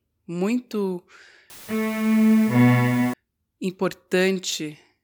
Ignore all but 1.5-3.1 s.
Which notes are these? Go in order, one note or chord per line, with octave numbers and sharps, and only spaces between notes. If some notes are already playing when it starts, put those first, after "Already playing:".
A3
B2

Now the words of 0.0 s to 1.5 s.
Muito